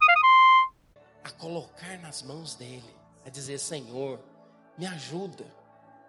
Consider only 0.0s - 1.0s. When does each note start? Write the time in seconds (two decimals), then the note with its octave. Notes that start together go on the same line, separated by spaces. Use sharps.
0.02 D#6
0.09 F5
0.16 D#6
0.23 C6